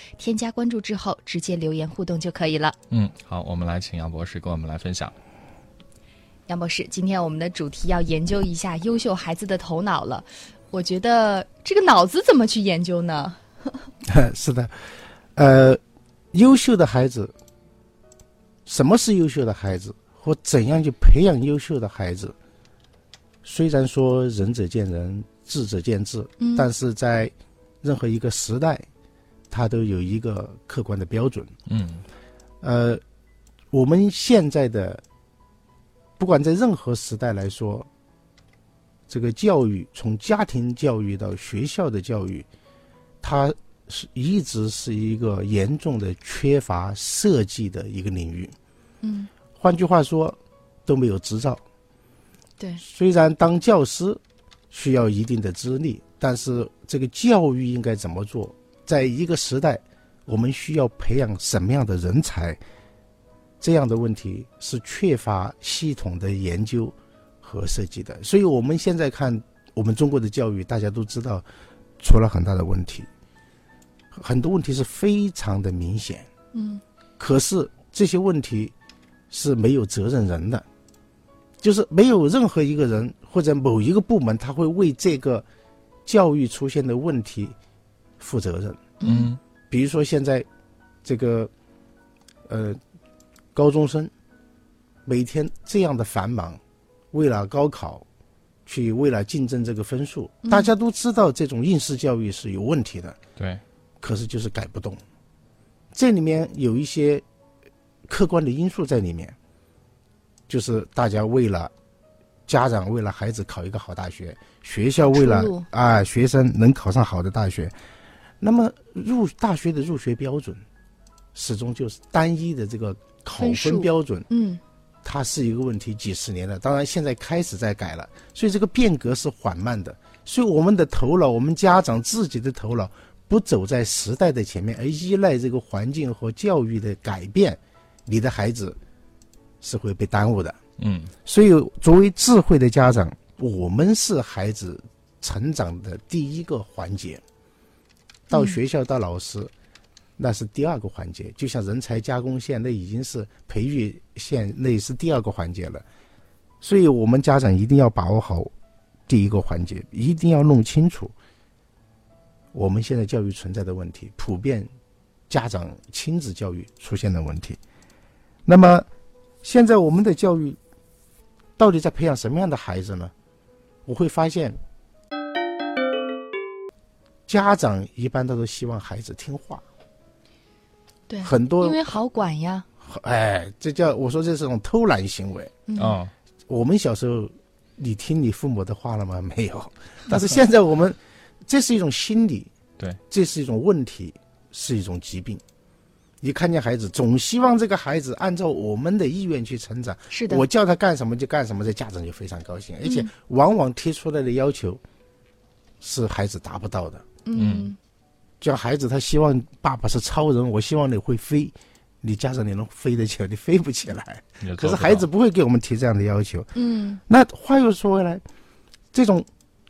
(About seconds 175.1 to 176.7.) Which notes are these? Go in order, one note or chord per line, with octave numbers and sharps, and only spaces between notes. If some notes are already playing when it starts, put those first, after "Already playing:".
D4 D5
F4 F5
D4 D5
C4 C5
A4
A4
G4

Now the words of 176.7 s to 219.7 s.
家长一般都是希望孩子听话，对，很多因为好管呀。哎，这叫我说这是种偷懒行为。嗯啊，我们小时候，你听你父母的话了吗？没有。但是现在我们，这是一种心理，对，这是一种问题，是一种疾病。一看见孩子，总希望这个孩子按照我们的意愿去成长。是的，我叫他干什么就干什么，这家长就非常高兴，而且嗯往往提出来的要求是孩子达不到的。嗯像孩子他希望爸爸是超人，我希望你会飞，你家长你能飞得起来，你飞不起来。可是孩子不会给我们提这样的要求。嗯那话又说回来，这种